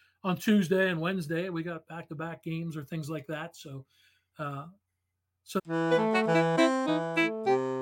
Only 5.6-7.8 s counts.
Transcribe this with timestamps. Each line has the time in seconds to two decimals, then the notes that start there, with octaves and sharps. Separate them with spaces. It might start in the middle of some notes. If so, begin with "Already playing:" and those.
5.66 E3
5.88 B4
5.96 A3
6.11 F#4
6.25 E3
6.33 E4
6.55 C4 E4
6.85 E3 D#4
7.14 A3 E4
7.44 C3 G4